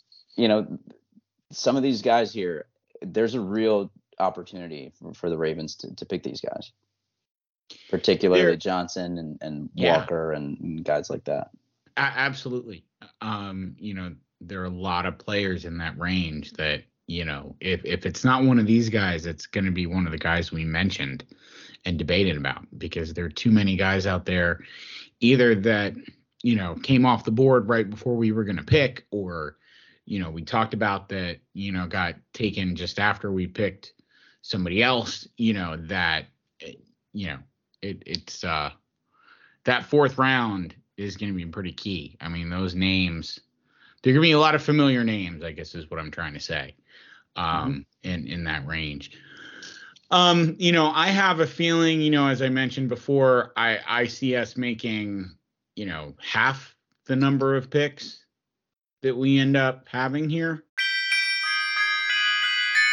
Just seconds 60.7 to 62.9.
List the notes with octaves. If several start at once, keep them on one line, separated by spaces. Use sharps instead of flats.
G6 B6 D7 G7
G6 B6 D7 G7
D#6 G#6 C7
D#6 G#6 C7
F#6 B6 D#7 F#7
F#6 B6 D#7 F#7
A6 C#7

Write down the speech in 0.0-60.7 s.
you know, some of these guys here, there's a real opportunity for, for the Ravens to, to pick these guys, particularly There- Johnson and, and Yeah. Walker and, and guys like that. Absolutely. Um, you know, there are a lot of players in that range that, you know, if if it's not one of these guys, it's going to be one of the guys we mentioned and debated about because there are too many guys out there either that, you know, came off the board right before we were going to pick or you know, we talked about that, you know, got taken just after we picked somebody else, you know, that eh, you know, it it's uh that fourth round is going to be pretty key. I mean, those names, there are going to be a lot of familiar names, I guess is what I'm trying to say, um, in, in that range. Um, you know, I have a feeling, you know, as I mentioned before, I, I see us making, you know, half the number of picks that we end up having here.